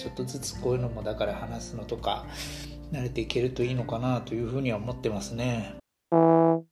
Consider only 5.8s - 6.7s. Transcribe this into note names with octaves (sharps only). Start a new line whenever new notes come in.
E3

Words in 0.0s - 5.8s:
ちょっとずつこういうのもだから話すのとか慣れていけるといいのかなというふうには思ってますね。